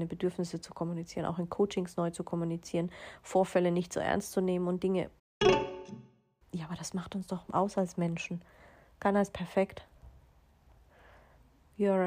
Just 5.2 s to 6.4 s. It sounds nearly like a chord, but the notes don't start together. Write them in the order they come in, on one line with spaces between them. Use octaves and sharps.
G#4 F#4 C#4 D4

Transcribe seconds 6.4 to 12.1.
Ja, aber das macht uns doch aus als Menschen. Keiner ist perfekt. You're